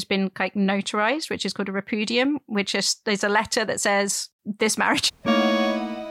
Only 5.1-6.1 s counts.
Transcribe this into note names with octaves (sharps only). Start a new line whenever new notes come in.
A3 A#3 D#4 E4 C#5 D#5 F5 F#5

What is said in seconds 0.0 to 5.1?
been like notarized which is called a repudium which is there's a letter that says this marriage